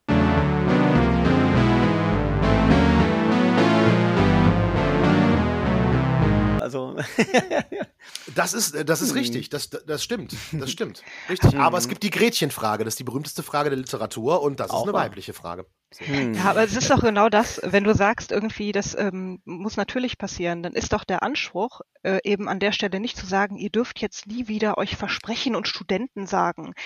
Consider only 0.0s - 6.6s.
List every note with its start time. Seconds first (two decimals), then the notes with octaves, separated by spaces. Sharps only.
0.08 E2 C#3 F#3 A3 D4
0.37 D2 D3 F#3
0.67 C3 D#3 F#3 B3 D4
0.95 C#2 C3 F3 A#3
1.25 F#2 D3 F3 G#3 C4
1.53 B1 B2 G#3 B3 E4
1.82 G#2 E3 G#3
2.12 A1 G2 D3
2.41 A1 G#2 E3 A3 C4
2.70 D#2 D3 F#3 A#3 C#4
3.00 G2 E3 A3
3.28 A2 F#3 B3
3.57 A2 E3 A3 C#4 F4
3.86 A#2 F3 G#3
4.17 G1 G2 E3 G3 B3
4.46 A1 G#2 F3
4.74 G1 F#2 D3 F3 A3
5.03 G2 D#3 F#3 A#3 D4
5.33 E2 B2 G#3
5.62 C#2 B2 F#3 A3
5.90 C2 C3 E3
6.19 A#1 G#2 D#3 G#3